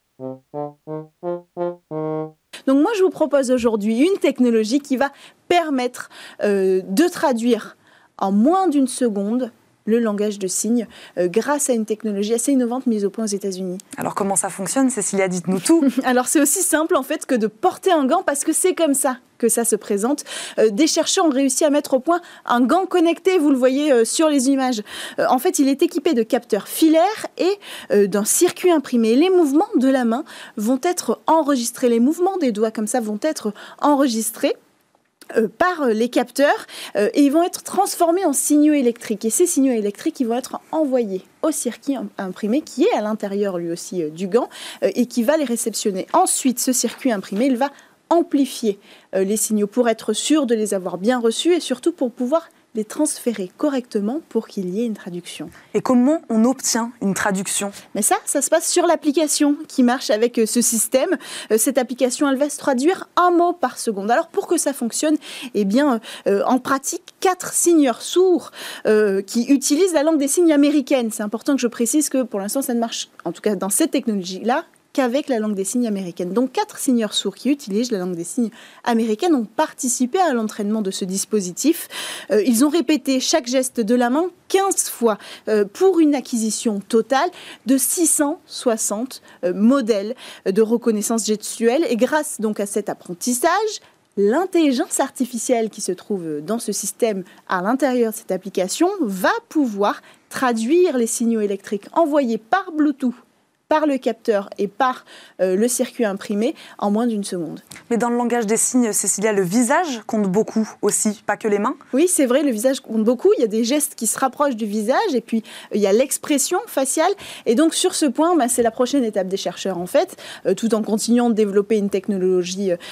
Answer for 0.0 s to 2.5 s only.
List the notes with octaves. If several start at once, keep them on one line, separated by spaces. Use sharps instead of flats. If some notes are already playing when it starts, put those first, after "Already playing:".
C3
D3
D#3
F3
F3
D#3